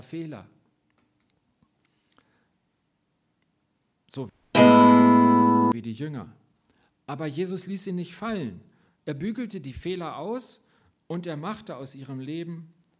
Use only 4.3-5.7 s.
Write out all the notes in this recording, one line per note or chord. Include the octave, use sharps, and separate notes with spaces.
A2 G#3 B3 E4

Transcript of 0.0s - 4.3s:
Fehler. So